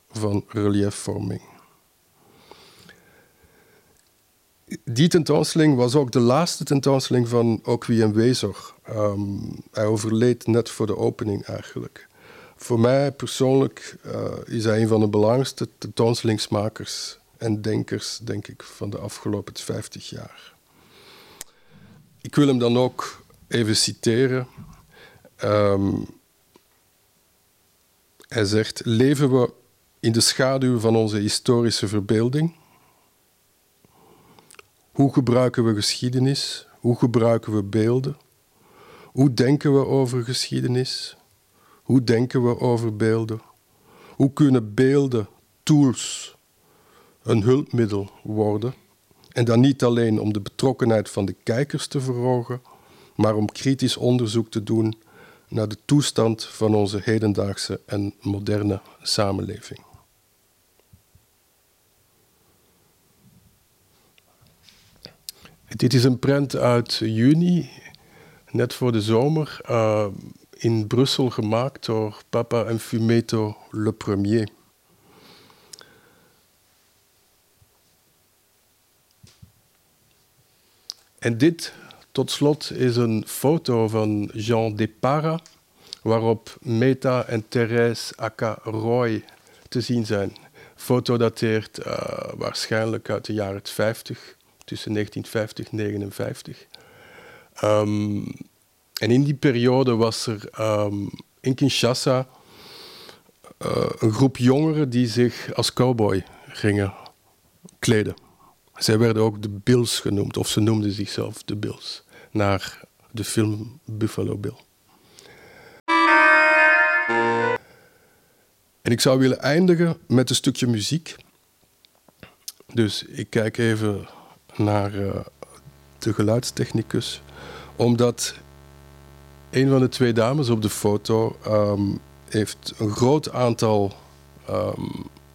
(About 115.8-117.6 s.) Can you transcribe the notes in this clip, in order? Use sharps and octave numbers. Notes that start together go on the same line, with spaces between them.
E4 D5
D#4 F4
A#2
B4